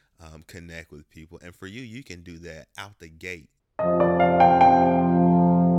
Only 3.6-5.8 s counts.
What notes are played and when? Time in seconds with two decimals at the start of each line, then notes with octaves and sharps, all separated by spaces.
3.79 F2 C3 F3 D#5
4.00 D5
4.20 F5
4.40 G5
4.61 G5